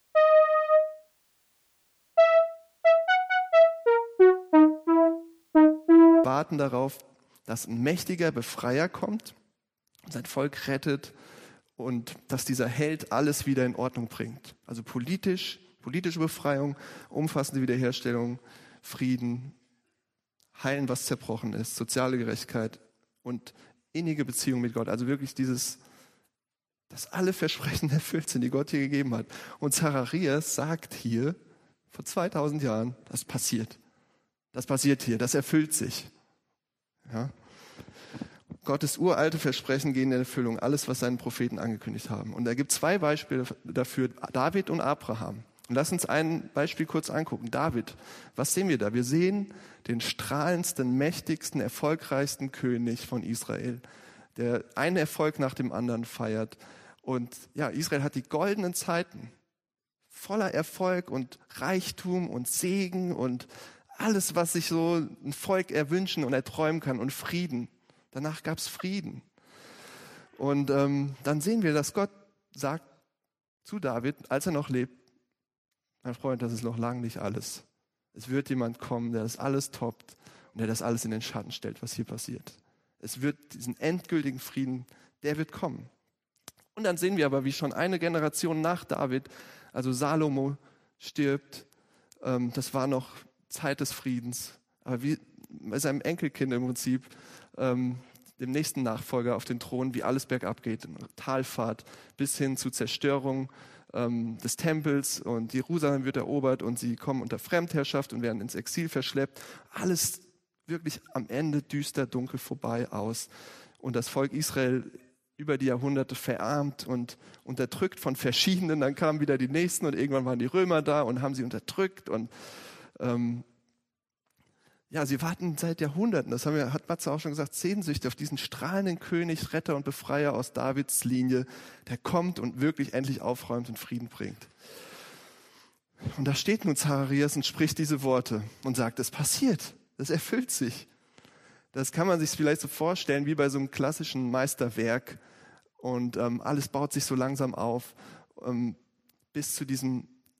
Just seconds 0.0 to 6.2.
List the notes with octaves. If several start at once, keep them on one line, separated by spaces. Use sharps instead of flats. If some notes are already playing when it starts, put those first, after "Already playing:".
D#5
E5
E5
F#5
F#5
E5
A#4
F#4
D#4
E4
D#4
E4